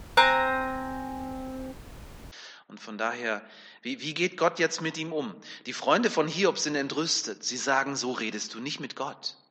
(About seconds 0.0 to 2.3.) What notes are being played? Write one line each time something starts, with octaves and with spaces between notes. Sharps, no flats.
C4 G#5 A#5 F#6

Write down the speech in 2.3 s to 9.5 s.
Und von daher, wie, wie geht Gott jetzt mit ihm um? Die Freunde von Hiob sind entrüstet. Sie sagen, so redest du nicht mit Gott.